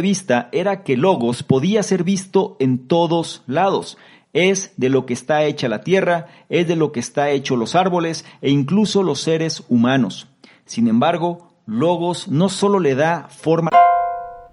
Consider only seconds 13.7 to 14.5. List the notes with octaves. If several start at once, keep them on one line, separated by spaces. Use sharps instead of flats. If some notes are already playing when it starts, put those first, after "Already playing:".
B4 C5 F5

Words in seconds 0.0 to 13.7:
vista era que Logos podía ser visto en todos lados, es de lo que está hecha la tierra, es de lo que está hecho los árboles e incluso los seres humanos. Sin embargo, Logos no solo le da forma